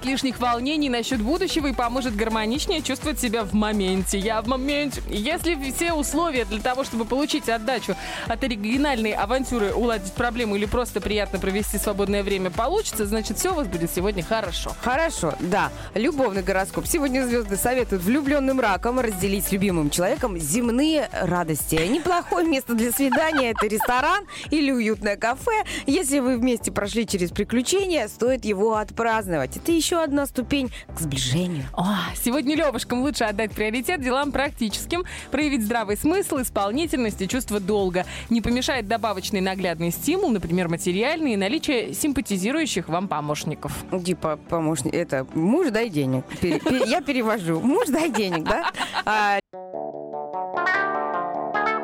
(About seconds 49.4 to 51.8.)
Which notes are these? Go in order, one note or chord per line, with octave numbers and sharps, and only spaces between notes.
F#3
D2
D2
D3
F#3
D2 F4
F#4
D2 G4
D3
F3
D2
D2 G#4
A4